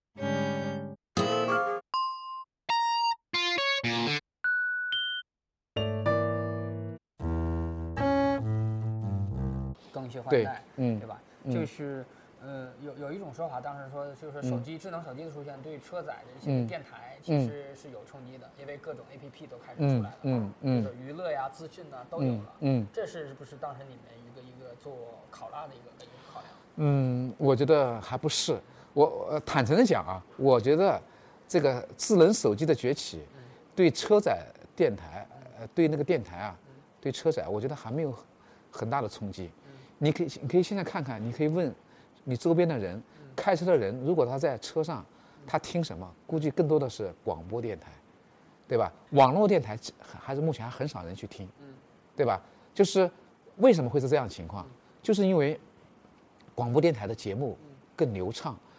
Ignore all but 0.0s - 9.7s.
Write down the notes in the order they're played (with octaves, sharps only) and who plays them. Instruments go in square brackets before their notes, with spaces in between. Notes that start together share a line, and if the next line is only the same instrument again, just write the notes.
[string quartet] G#2 D3 G3 C#4 G6
[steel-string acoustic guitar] A#2 E4 [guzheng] D#3 F3 C4 [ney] G#4 [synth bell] D#6
[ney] A4
[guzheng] A#3 F4 C#5 [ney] G#4 [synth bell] C#6 D6 F6
[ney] G#4
[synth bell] C6
[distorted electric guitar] A#5
F4
C#5
A#2
D3
[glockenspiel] F#6
G7
[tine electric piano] G#2 C#5 [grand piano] A3 D5 F7
[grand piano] E3 A#3 [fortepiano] D5
[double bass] E2
C#4
A2
G2
C2